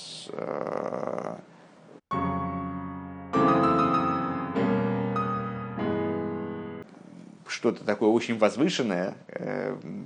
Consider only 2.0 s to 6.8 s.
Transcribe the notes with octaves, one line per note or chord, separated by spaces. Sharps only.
F2 C#3 F#3 C#6
F#2 C#3 E3 A3 C4 D6
D#6
E6
D#6
D#6
B2 G3 A#3 C#4
D#6
G2 E3 G#3 B3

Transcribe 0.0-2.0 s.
э,